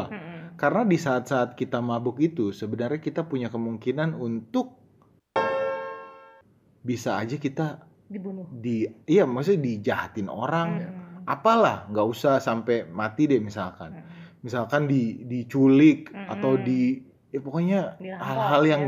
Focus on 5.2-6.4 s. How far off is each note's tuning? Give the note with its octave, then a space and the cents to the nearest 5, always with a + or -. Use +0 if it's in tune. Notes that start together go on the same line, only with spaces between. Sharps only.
A4 +40 C5 +40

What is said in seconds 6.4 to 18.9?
bisa aja kita Dibunuh. di iya maksudnya dijahatin orang. Mm-mm. Apalah, nggak usah sampai mati deh misalkan. Mm-mm. Misalkan di diculik Mm-mm. atau di ya pokoknya hal-hal yang ya.